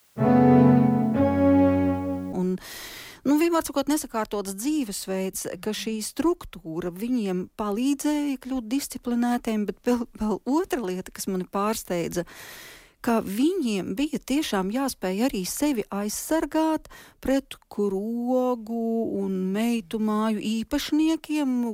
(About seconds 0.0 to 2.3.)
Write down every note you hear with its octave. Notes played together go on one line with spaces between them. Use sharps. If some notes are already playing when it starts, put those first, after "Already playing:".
F#2 C#3 A3 B3
F#2 C#4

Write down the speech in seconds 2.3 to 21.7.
Un, nu, vienmēr sakot, nesakārtots dzīvesveids, ka šī struktūra viņiem palīdzēja kļūt disciplinētiem, bet vēl, vēl otra lieta, kas mani pārsteidza, ka viņiem bija tiešām jāspēj arī sevi aizsargāt pret krogu un meitu māju īpašniekiem,